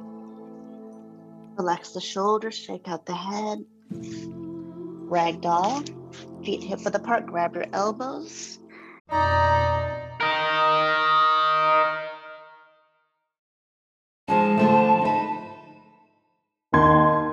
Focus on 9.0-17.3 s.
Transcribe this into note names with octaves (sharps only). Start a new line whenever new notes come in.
F2 B2 D#4 D5 A#5
A#4 D#5
F3 G#3 D#4 A5
D3 F3 A3
D#4 B4
D#2 D#3 C6 G#6